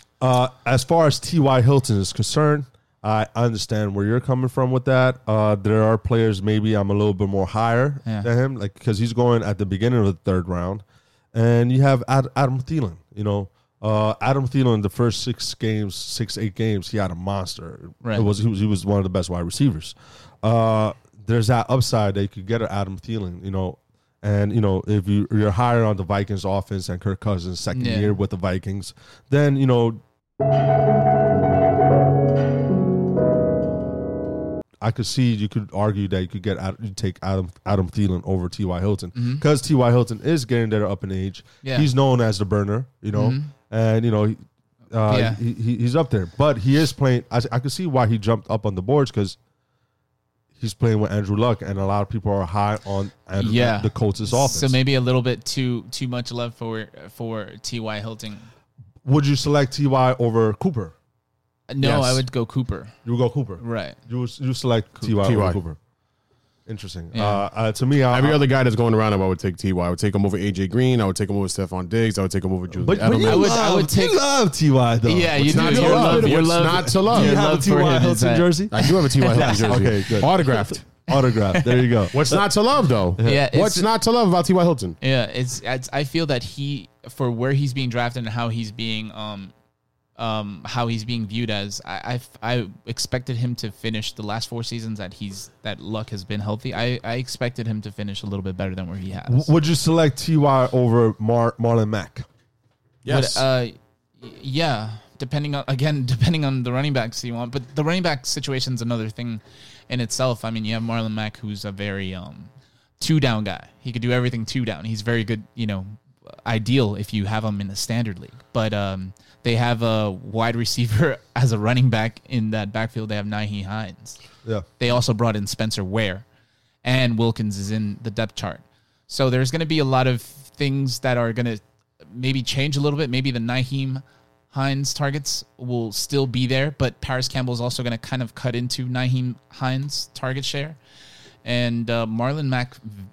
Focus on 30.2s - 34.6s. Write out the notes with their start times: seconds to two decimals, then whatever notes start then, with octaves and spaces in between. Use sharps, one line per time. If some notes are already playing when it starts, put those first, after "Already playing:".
30.40 C#3 E5
30.50 F#5
30.58 E5
30.68 F#5
30.78 E5
30.86 G#3 F#5
30.96 E5
31.06 F#5
31.15 E5
31.24 F#5
31.31 F#2 E5
31.43 F#5
31.52 E5
31.62 F#5
31.72 E5
31.79 C#3 F#5
31.90 C#5 E5
32.24 B3
32.69 F#3
33.16 D#2 B4 D#5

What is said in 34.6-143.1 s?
I could see you could argue that you could get Ad- you take Adam Adam Thielen over T.Y. Hilton because T.Y. Hilton is getting there up in age. Mm-hmm. Yeah. He's known as the burner, you know, and you know, he- uh, Yeah. he, he, he's up there. But he is playing. I, I could see why he jumped up on the boards because he's playing with Andrew Luck, and a lot of people are high on Andrew, Yeah. the Colts' offense. So maybe a little bit too too much love for for Ty Hilton. would you select T.Y. over Cooper? No, Yes. I would go Cooper. You would go Cooper, Right. You would, you select T.Y. T.Y.. over Cooper. Interesting. Yeah. Uh, uh, to me, I, Every I- other guy that's going around him, I would take Ty. I would take him over AJ Green. I would take him over Stefon Diggs. I would take him over Julian But, but Edelman. you I would- love, I would take- you love Ty though. Yeah, you What's do. not to Your love? love- your What's love- not to love? Do you have a love for Ty him Hilton that- jersey? I do have a T.Y. Hilton jersey. Okay, good. Autographed. Autograph. There you go. What's not to love though? Yeah, it's- What's not to love about T.Y. Hilton? Yeah, it's, it's I feel that he for where he's being drafted and how he's being um um how he's being viewed as I I, I expected him to finish the last four seasons that he's that luck has been healthy. I I expected him to finish a little bit better than where he has. Would you select Ty over Mar- Marlon Mack? Yes. But, uh, yeah, depending on again, depending on the running backs you want. But the running back situation is another thing in itself. I mean, you have Marlon Mack, who's a very um, two down guy. He could do everything two down. He's very good. You know, ideal if you have him in the standard league. But um, they have a wide receiver as a running back in that backfield. They have Nyheim Hines. Yeah. They also brought in Spencer Ware, and Wilkins is in the depth chart. So there's going to be a lot of things that are going to maybe change a little bit. Maybe the Nyheim Hines targets will still be there, but Parris Campbell is also going to kind of cut into Nyheim Hines' target share. And uh, Marlon Mack,